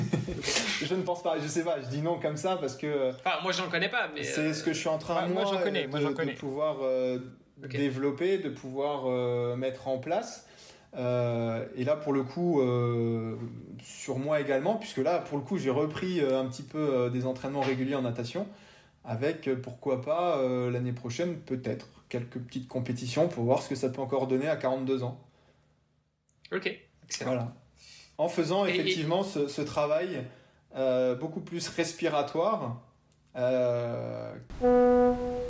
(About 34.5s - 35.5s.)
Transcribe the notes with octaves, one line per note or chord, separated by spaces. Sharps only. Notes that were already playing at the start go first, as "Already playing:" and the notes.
B3